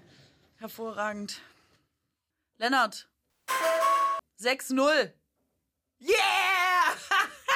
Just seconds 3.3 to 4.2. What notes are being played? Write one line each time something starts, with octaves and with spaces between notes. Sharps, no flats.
C6
E5
C#6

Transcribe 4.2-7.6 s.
6-0. Yeah!